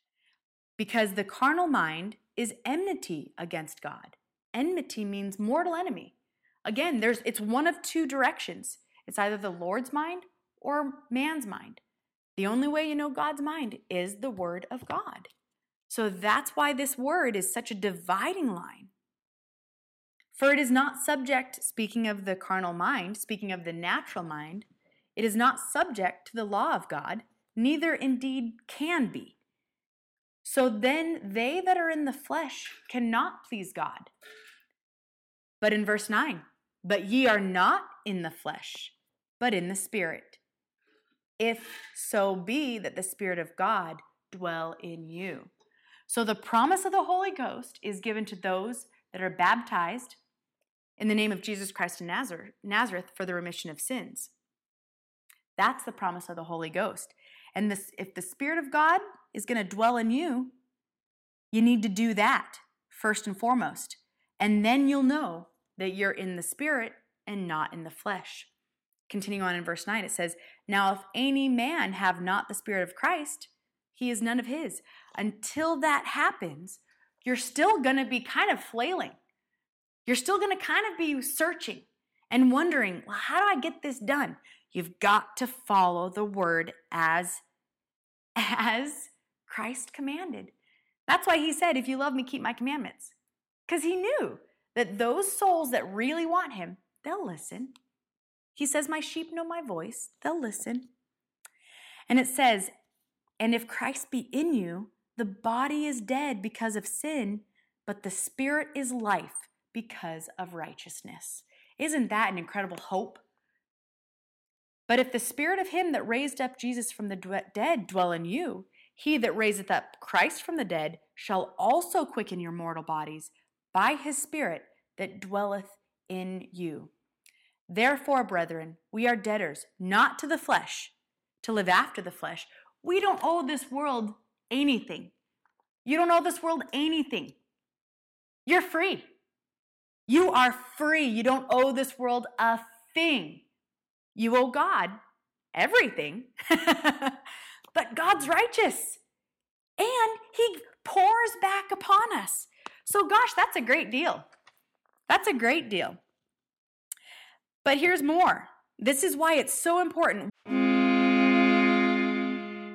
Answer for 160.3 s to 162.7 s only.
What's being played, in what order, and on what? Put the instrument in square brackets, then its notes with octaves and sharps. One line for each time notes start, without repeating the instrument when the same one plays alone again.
[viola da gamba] G#3 F4 [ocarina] C4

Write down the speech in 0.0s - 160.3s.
Because the carnal mind is enmity against God. Enmity means mortal enemy. Again, there's it's one of two directions. It's either the Lord's mind or man's mind. The only way you know God's mind is the word of God. So that's why this word is such a dividing line. For it is not subject, speaking of the carnal mind, speaking of the natural mind, it is not subject to the law of God, neither indeed can be. So then they that are in the flesh cannot please God. But in verse 9, but ye are not in the flesh, but in the Spirit. If so be that the Spirit of God dwell in you. So the promise of the Holy Ghost is given to those that are baptized in the name of Jesus Christ of Nazareth for the remission of sins. That's the promise of the Holy Ghost. And this, if the Spirit of God is going to dwell in you, you need to do that first and foremost. And then you'll know that you're in the Spirit and not in the flesh. Continuing on in verse 9, it says, Now if any man have not the Spirit of Christ, he is none of his. Until that happens, you're still going to be kind of flailing you're still going to kind of be searching and wondering, well, how do I get this done? You've got to follow the word as as Christ commanded. That's why he said, if you love me, keep my commandments. Because he knew that those souls that really want him, they'll listen. He says, My sheep know my voice, they'll listen. And it says, And if Christ be in you, the body is dead because of sin, but the spirit is life because of righteousness. Isn't that an incredible hope? But if the spirit of him that raised up Jesus from the dead dwell in you, he that raiseth up Christ from the dead shall also quicken your mortal bodies by his spirit that dwelleth in you. Therefore, brethren, we are debtors, not to the flesh, to live after the flesh. We don't owe this world anything. You don't owe this world anything. You're free. You are free. You don't owe this world a thing. You owe God everything. but God's righteous and He pours back upon us. So, gosh, that's a great deal. That's a great deal. But here's more. This is why it's so important.